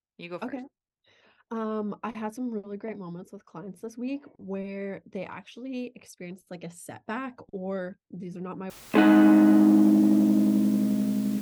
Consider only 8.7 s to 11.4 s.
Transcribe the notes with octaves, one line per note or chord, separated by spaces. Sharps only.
C2 G#3 D#4 F#5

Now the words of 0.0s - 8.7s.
You go first. Okay. Um, I had some really great moments with clients this week where they actually experienced like a setback, or these are not my